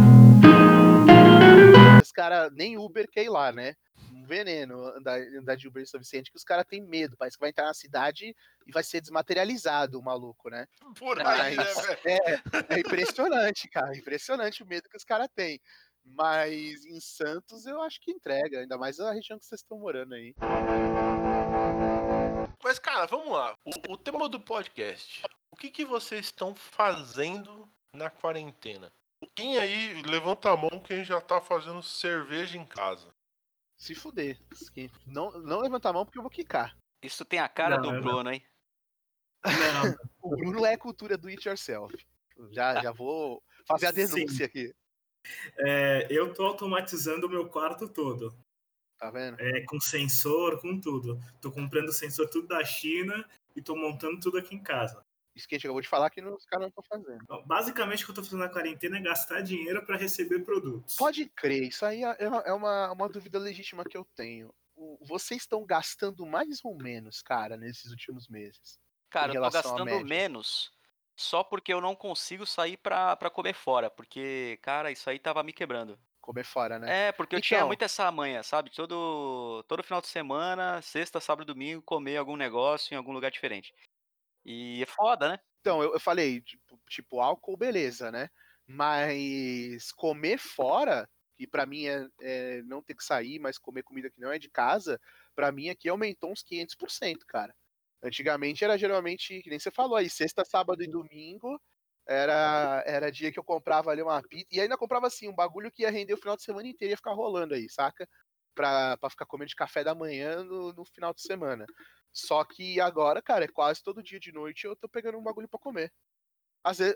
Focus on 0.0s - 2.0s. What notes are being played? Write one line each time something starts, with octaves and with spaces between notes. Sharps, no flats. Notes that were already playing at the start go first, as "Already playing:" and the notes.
Already playing: B2 G#3
A#2 F3 G#3 D#4
A#2 F3 G#3 F4
F4
F#4
G4
B2 G#3 B4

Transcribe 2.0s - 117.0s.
os caras, nem Uber quer ir lá, né? Um veneno andar, andar de Uber em São Vicente, que os caras têm medo. Parece que vai entrar na cidade e vai ser desmaterializado o maluco, né? Por aí, né, é, é impressionante, cara. Impressionante o medo que os caras têm. Mas em Santos eu acho que entrega, ainda mais a região que vocês estão morando aí. Mas, cara, vamos lá. O, o tema do podcast. O que, que vocês estão fazendo na quarentena? Quem aí levanta a mão quem já tá fazendo cerveja em casa? Se fuder. Não, não levanta a mão porque eu vou quicar. Isso tem a cara Não, do não. Bruno, hein? Não, O Bruno é a cultura do it yourself. Já, já vou fazer a denúncia aqui. é, eu tô automatizando o meu quarto todo. Tá vendo? É, com sensor, com tudo. Tô comprando sensor tudo da China e tô montando tudo aqui em casa. Isso que a gente acabou de falar que não- os caras não estão fazendo. Então, Basicamente, o que eu tô fazendo na quarentena é gastar dinheiro para receber produtos. Pode crer, isso aí é é uma, uma dúvida legítima que eu tenho. Vocês estão gastando mais ou menos, cara, nesses últimos meses? Cara, eu tô gastando menos só porque eu não consigo sair pra, pra comer fora. Porque, cara, isso aí tava me quebrando. Comer fora, né? É, porque eu tinha Então. muito essa manha, sabe? Todo, todo final de semana, sexta, sábado e domingo, comer algum negócio em algum lugar diferente. E é foda, né? Então, eu, eu falei, tipo, tipo, álcool, beleza, né? Mas comer fora, que pra mim é, é não ter que sair, mas comer comida que não é de casa, pra mim aqui aumentou uns 500%, cara. Antigamente era geralmente, que nem você falou aí, sexta, sábado e domingo, era, era dia que eu comprava ali uma pizza, e ainda comprava assim, um bagulho que ia render o final de semana inteiro, ia ficar rolando aí, saca? Pra ficar comendo de café da manhã no, no final de semana. Só que agora, cara, é quase todo dia de noite eu tô pegando um bagulho pra comer. Às vezes,